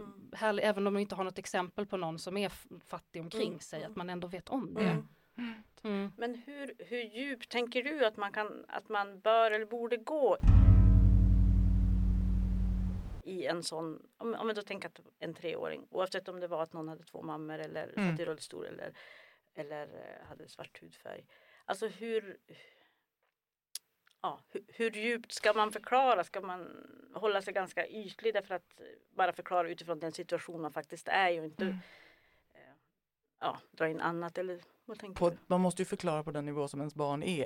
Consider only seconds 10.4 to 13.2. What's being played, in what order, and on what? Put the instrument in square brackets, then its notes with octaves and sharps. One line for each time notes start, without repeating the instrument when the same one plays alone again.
[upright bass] G#1 F#2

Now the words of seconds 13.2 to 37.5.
i en sån, om, om vi då tänker att en treåring, oavsett om det var att någon hade två mammor eller mm. satt i rullstol eller, eller eh, hade svart hudfärg. Alltså hur, ja, hur, hur, djupt ska man förklara? Ska man hålla sig ganska ytlig därför att bara förklara utifrån den situation man faktiskt är och inte mm. eh, ja, dra in annat eller på, man måste ju förklara på den nivå som ens barn är.